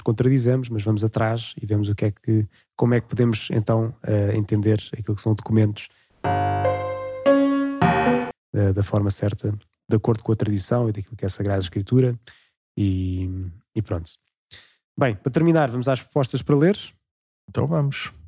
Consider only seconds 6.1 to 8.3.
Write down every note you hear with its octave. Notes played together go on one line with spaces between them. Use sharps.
G1
C5
C#4
D#2
B3